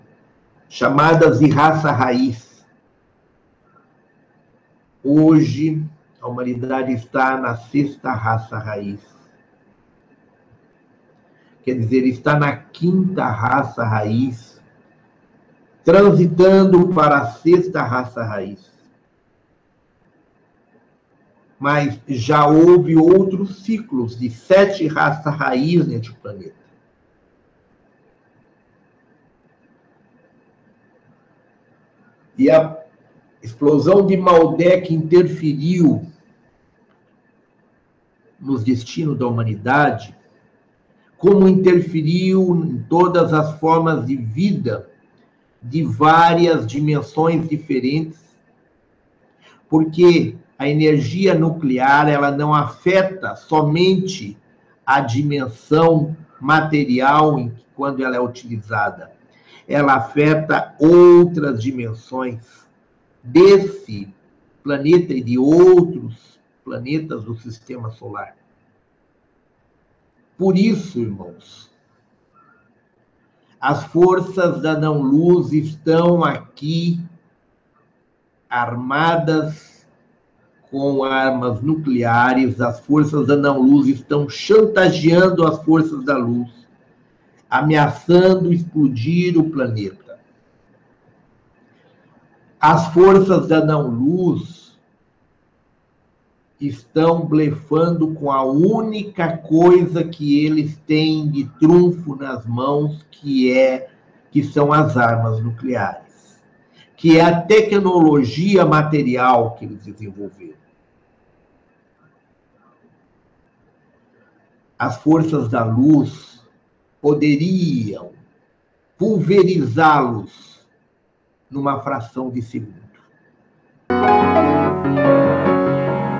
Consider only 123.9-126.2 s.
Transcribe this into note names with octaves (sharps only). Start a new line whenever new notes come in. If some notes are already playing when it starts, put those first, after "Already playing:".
Already playing: F#2 B3 F#4 F#5
G#3 F#5
G#4 G#5
F#2
E4 E5
D3
F#3
C#3
D5
F#1 C#4 C#5
F#2
F#3 C#4 C#5
C#3
E1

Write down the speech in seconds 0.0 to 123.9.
chamadas de raça raiz. Hoje, a humanidade está na sexta raça raiz. Quer dizer, está na quinta raça raiz, transitando para a sexta raça raiz mas já houve outros ciclos de sete raças raiz neste planeta. E a explosão de Maldek interferiu nos destinos da humanidade, como interferiu em todas as formas de vida de várias dimensões diferentes, porque a energia nuclear ela não afeta somente a dimensão material em, quando ela é utilizada. Ela afeta outras dimensões desse planeta e de outros planetas do sistema solar. Por isso, irmãos, as forças da não-luz estão aqui armadas com armas nucleares, as forças da não-luz estão chantageando as forças da luz, ameaçando explodir o planeta. As forças da não-luz estão blefando com a única coisa que eles têm de trunfo nas mãos, que é que são as armas nucleares, que é a tecnologia material que eles desenvolveram. as forças da luz poderiam pulverizá-los numa fração de segundo.